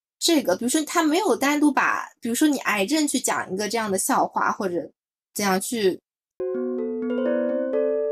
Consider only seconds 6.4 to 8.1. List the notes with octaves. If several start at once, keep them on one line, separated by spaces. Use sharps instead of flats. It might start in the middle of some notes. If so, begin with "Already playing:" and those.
Already playing: F#4 C5
B3
A4
B3
B4
C5
E4 D5
C4 C5
A4 D5